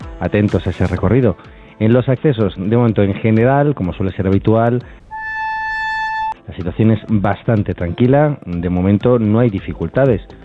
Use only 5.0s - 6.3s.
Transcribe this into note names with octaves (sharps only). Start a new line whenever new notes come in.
A5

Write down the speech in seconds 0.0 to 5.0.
Atentos a ese recorrido. En los accesos, de momento en general, como suele ser habitual,